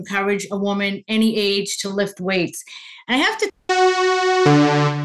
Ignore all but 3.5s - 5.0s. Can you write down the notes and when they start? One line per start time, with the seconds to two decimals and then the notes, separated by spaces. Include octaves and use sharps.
3.69 F#4
4.46 D3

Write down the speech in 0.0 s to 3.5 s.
encourage a woman any age to lift weights. And I have to